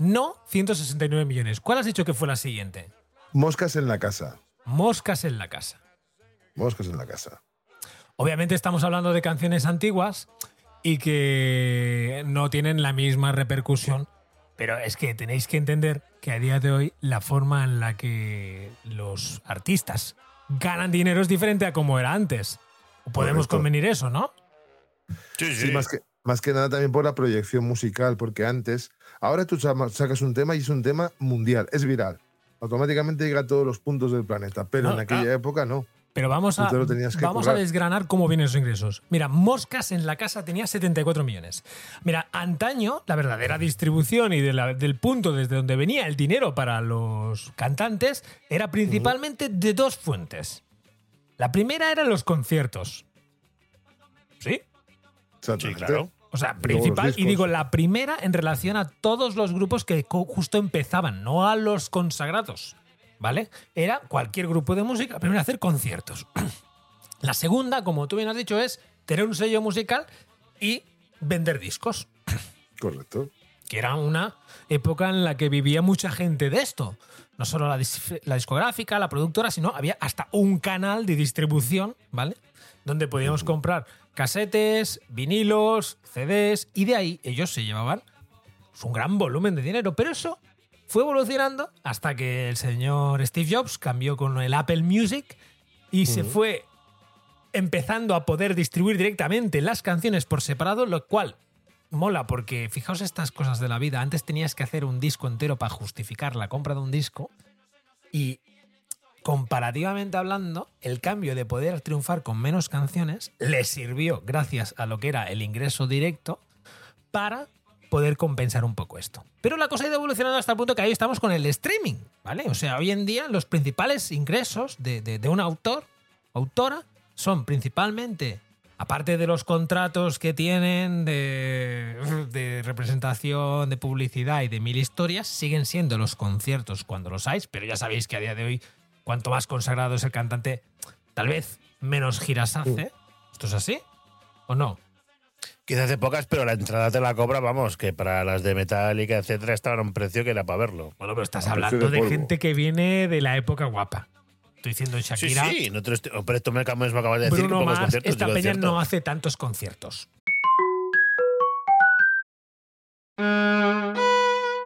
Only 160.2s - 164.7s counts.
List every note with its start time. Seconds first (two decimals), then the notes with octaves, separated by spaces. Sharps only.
160.27 C#7
160.44 C6
160.59 F#4
160.93 G#6
161.18 B4
161.40 C#6
161.68 G5
161.80 F#6
161.99 G6
163.20 G#3
163.97 B4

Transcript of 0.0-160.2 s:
No 169 millones. ¿Cuál has dicho que fue la siguiente? Moscas en la casa. Moscas en la casa. Moscas en la casa. Obviamente estamos hablando de canciones antiguas y que no tienen la misma repercusión, pero es que tenéis que entender que a día de hoy la forma en la que los artistas ganan dinero es diferente a como era antes. Podemos Correcto. convenir eso, ¿no? Sí, Sí, más que, más que nada también por la proyección musical, porque antes, ahora tú sa- sacas un tema y es un tema mundial, es viral. Automáticamente llega a todos los puntos del planeta, pero No, en aquella ah. época no. Pero vamos a, vamos a desgranar cómo vienen esos ingresos. Mira, Moscas en la casa tenía 74 millones. Mira, antaño, la verdadera distribución y de la- del punto desde donde venía el dinero para los cantantes era principalmente de dos fuentes. La primera eran los conciertos. ¿Sí? Sí, claro. O sea, principal, y digo la primera en relación a todos los grupos que justo empezaban, no a los consagrados, ¿vale? Era cualquier grupo de música, primero hacer conciertos. La segunda, como tú bien has dicho, es tener un sello musical y vender discos, Correcto. que era una época en la que vivía mucha gente de esto. No solo la, la discográfica, la productora, sino había hasta un canal de distribución, ¿vale? Donde podíamos comprar casetes, vinilos, CDs, y de ahí ellos se llevaban pues, un gran volumen de dinero. Pero eso fue evolucionando hasta que el señor Steve Jobs cambió con el Apple Music y se fue empezando a poder distribuir directamente las canciones por separado, lo cual mola porque fijaos estas cosas de la vida. Antes tenías que hacer un disco entero para justificar la compra de un disco y comparativamente hablando, el cambio de poder triunfar con menos canciones le sirvió, gracias a lo que era el ingreso directo, para poder compensar un poco esto. Pero la cosa ha ido evolucionando hasta el punto que ahí estamos con el streaming, ¿vale? O sea, hoy en día los principales ingresos de, de- de un autor, autora, son principalmente, aparte de los contratos que tienen de, de representación, de publicidad y de mil historias, siguen siendo los conciertos cuando los hay, pero ya sabéis que a día de hoy, cuanto más consagrado es el cantante, tal vez menos giras hace. ¿Esto es así? ¿O no? Quizás hace pocas, pero la entrada te la cobra, vamos, que para las de Metallica, etcétera, estaban a un precio que era para verlo. Bueno, pero estás hablando de de gente que viene de la época guapa. Estoy diciendo Sí, Shakira. sí, no te lo estoy- pero esto me acabas de decir Bruno que Mars, conciertos. esta peña no hace tantos conciertos.